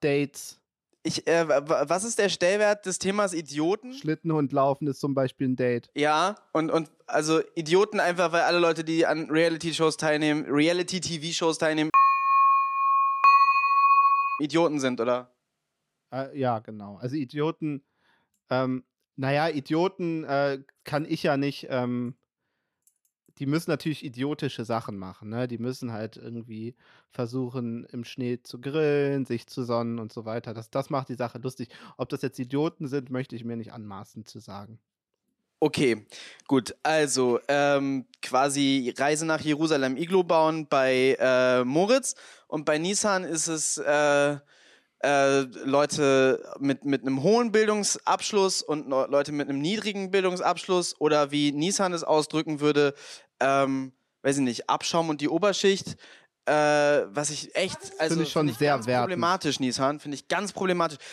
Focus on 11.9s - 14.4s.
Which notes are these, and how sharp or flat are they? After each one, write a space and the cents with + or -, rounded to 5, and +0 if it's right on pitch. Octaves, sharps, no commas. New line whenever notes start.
C#6 -25
C#6 -5